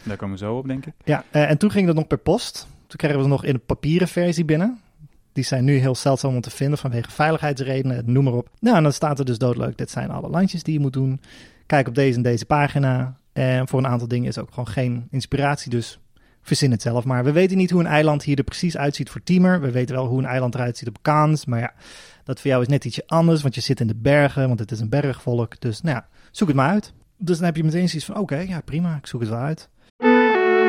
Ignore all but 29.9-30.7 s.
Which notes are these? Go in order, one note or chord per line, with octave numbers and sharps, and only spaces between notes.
B3 A4
A3 F#4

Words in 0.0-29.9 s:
Daar komen we zo op, denk ik. Ja, uh, en toen ging dat nog per post. Toen kregen we het nog in een papieren versie binnen. Die zijn nu heel zeldzaam om te vinden vanwege veiligheidsredenen, noem maar op. Nou, en dan staat er dus doodleuk, dit zijn alle landjes die je moet doen. Kijk op deze en deze pagina. En voor een aantal dingen is ook gewoon geen inspiratie, dus verzin het zelf maar. We weten niet hoe een eiland hier er precies uitziet voor Teamer. We weten wel hoe een eiland eruit ziet op Kaans, maar ja... Dat voor jou is net ietsje anders, want je zit in de bergen, want het is een bergvolk. Dus nou ja, zoek het maar uit. Dus dan heb je meteen zoiets van, oké, ja prima, ik zoek het wel uit.